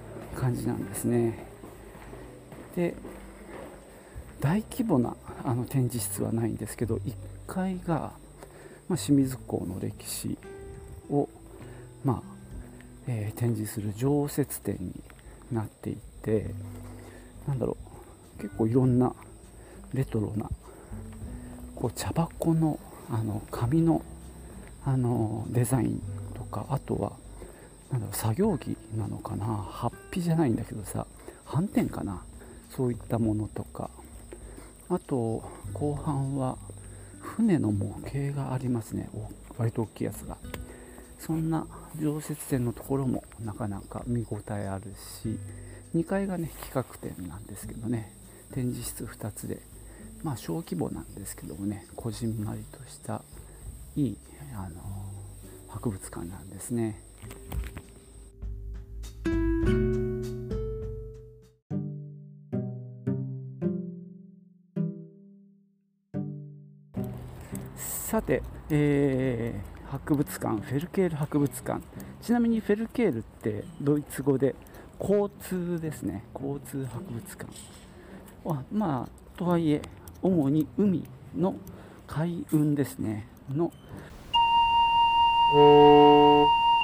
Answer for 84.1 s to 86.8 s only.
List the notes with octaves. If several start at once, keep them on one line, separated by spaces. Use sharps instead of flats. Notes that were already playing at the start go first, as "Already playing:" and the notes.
A#5
D3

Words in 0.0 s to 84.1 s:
感じなんですね。で 大規模なあの展示室はないんですけど1 階がまあ、清水港の歴史を、まあえー、展示する常設展になっていてなんだろう結構いろんなレトロなこう茶箱のあの紙のあのデザインとかあとはなんだろう作業着なのかなハッピーじゃないんだけどさ斑点かな。そういったものとか。あと後半は船の模型がありますね。割と大きいやつが。そんな常設展のところもなかなか見応えあるし 2階がね企画展なんですけどね。展示室2つで。まあ小規模なんですけどもねこじんまりとしたいいあの博物館なんですね。さて、えー、博物館フェルケール博物館。ちなみにフェルケールってドイツ語で交通ですね。交通博物館。はまあとはいえ主に海の海運ですね。の、